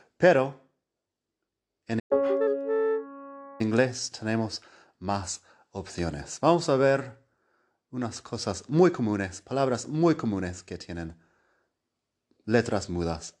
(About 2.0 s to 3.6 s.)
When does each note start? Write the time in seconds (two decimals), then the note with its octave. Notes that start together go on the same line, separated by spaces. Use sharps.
2.11 C#4 G#4
2.30 G4
2.40 A4
2.48 G#4
2.65 A4